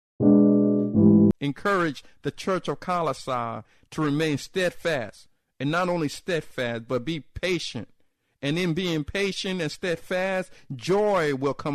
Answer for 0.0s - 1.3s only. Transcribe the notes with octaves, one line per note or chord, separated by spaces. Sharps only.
B2 G#3 B3 D4
A1 G#2 E3 G3